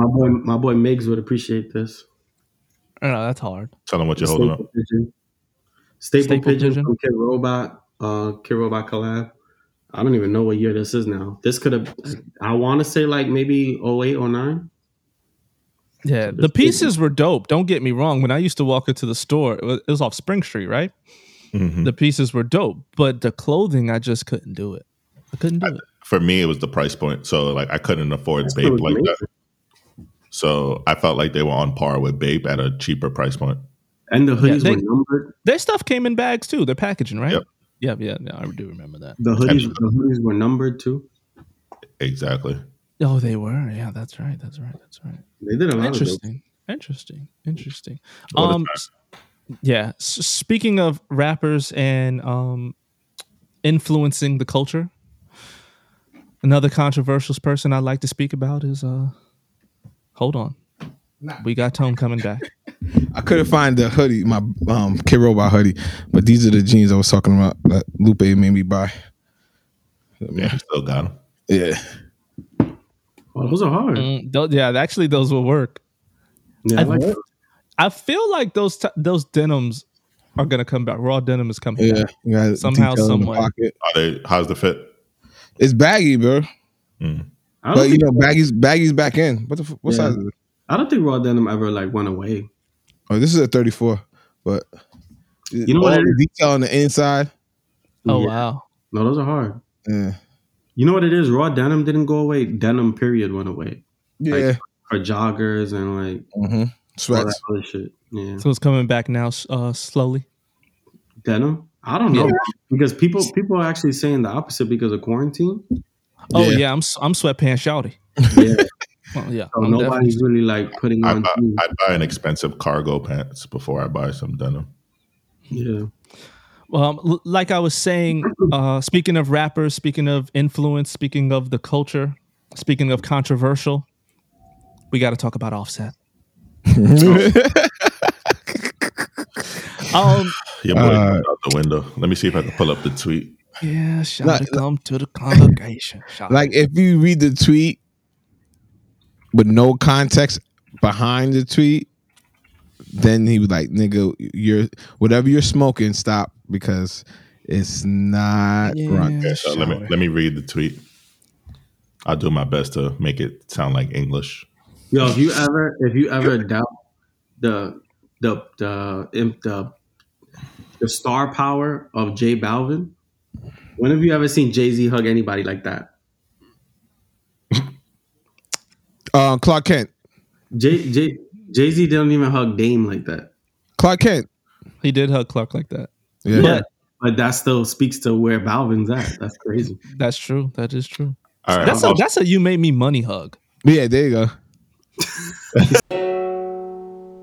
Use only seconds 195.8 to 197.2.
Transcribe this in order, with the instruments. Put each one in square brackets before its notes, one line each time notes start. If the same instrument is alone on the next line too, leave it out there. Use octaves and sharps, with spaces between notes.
[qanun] F#3 A3 E5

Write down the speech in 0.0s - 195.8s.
My boy, my boy Miggs would appreciate this. I know that's hard. Tell him what you're holding up. Staple pigeon. Staple, Staple pigeon, pigeon. from Kid Robot. Uh, Kid Robot collab. I don't even know what year this is now. This could have. I want to say like maybe 08, 09. Yeah, the pieces were dope. Don't get me wrong. When I used to walk into the store, it was, it was off Spring Street, right? Mhm. The pieces were dope, but the clothing, I just couldn't do it. I couldn't do it. For me, it was the price point. So like I couldn't afford That's Bape like was that. So I felt like they were on par with Bape at a cheaper price point. And the hoodies they- were numbered. Their stuff came in bags too. Their packaging, right? Yep. Yep, yeah, yeah. I do remember that. The hoodies, the hoodies were numbered too. Exactly. Oh, they were. Yeah, that's right. That's right. That's right. They did a lot of. Interesting. Interesting. Interesting. All Um, yeah. S- speaking of rappers and um, influencing the culture, another controversial person I'd like to speak about is uh, hold on, we got Tone coming back. I couldn't find the hoodie, my um Kid Robot hoodie, but these are the jeans I was talking about that Lupe made me buy. Yeah, he still got him. Yeah. Oh, those are hard. Mm, tho- yeah, actually, those will work. Yeah, I like I- feel like those t- those denims are gonna come back. Raw denim is coming Yeah. back. You Somehow, detail in the someway. Are they? How's the fit? It's baggy, bro. I don't, But you know, baggy's baggy's back in. What the f- what Yeah. size is it? I don't think raw denim ever like went away. Oh, this is a 34. But You know all what it the detail on the inside. Oh Yeah. wow. No, those are hard. Yeah. You know what it is? Raw denim didn't go away. Denim period went away Yeah. for joggers and like hmm all Sweats. that other shit. Yeah, So it's coming back now, uh, slowly. denim. I don't know Yeah. because people people are actually saying the opposite because of quarantine. Oh Yeah. yeah, I'm s- I'm sweatpants shouty. Yeah, Well, yeah, so I'm nobody's really like putting I on. buy. I'd buy an expensive cargo pants before I buy some denim. Yeah, Well, um, like I was saying, uh, speaking of rappers, speaking of influence, speaking of the culture, speaking of controversial, we got to talk about Offset. Um, Your boy Uh, out the window. Let me see if I can pull up the tweet. yeah, shout Like- to come to the congregation. Shout like if you read the tweet with no context behind the tweet, then he was like, "Nigga, you're whatever you're smoking, stop because it's not right." Yeah, Okay, so let me let me read the tweet. I'll do my best to make it sound like English. yo, if you ever if you ever doubt the the the imp- the the star power of J Balvin, when have you ever seen Jay Z hug anybody like that? Uh, Clark Kent, Jay Jay Jay Z didn't even hug Dame like that. Clark Kent. he did hug Clark like that. Yeah, But but that still speaks to where Balvin's at. That's crazy. That's true. That is true. All right, That's a I'll- that's a you made me money hug. yeah. There you go.